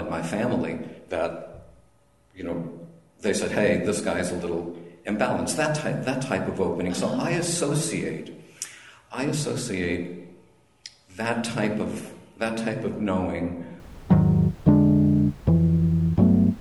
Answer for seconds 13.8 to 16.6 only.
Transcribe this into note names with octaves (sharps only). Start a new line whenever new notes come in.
E2 G#2 D#3 F#3
F2 D3 G#3 D4
F2 E3
G2 F#3 A3 B3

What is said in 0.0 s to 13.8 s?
and my family that, you know, they said, hey, this guy's a little imbalanced. That type, that type of opening. So uh-huh. I associate, I associate that type of, that type of knowing